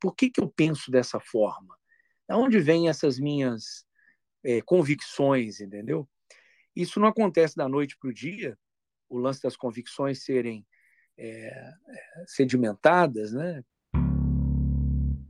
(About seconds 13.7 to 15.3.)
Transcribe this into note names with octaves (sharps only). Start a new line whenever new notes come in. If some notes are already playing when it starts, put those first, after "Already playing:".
C#2 F3 B3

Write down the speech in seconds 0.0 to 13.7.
Por que, que eu penso dessa forma? Da onde vêm essas minhas é, convicções, entendeu? Isso não acontece da noite para o dia. O lance das convicções serem é, sedimentadas, né?